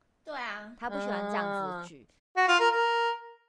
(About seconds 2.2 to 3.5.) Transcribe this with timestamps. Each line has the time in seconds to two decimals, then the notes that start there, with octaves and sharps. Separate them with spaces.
2.36 F#4
2.48 F4
2.59 A#4
2.71 A#4